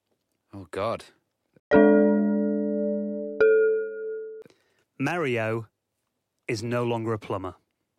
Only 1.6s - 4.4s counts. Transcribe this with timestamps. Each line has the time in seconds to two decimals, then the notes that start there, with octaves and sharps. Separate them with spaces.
1.71 G#3 D4 A4 D5
3.40 A4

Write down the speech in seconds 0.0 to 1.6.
Oh God.